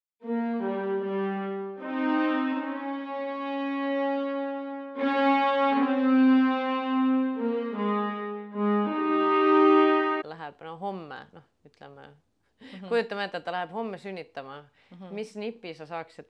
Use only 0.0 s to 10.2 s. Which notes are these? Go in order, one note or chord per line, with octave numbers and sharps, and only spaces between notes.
A#3
G3
G3
C4 D#4
C#4
C#4
C4
A#3
G#3
G#3
D#4 G4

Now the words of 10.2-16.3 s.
läheb no homme, noh, ütleme mm -hmm. kujutame ette, et ta läheb homme sünnitama mm. -hmm. mis nipi sa saaksid